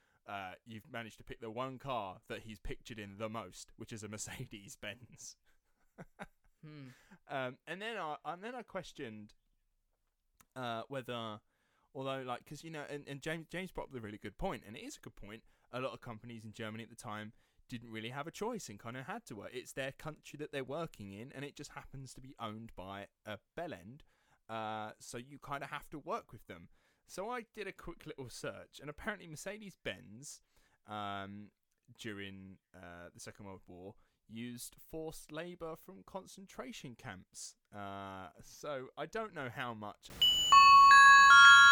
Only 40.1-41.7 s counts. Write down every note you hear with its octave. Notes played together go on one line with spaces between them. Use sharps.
F#7
C#6
G#6
C#6
F6
G#6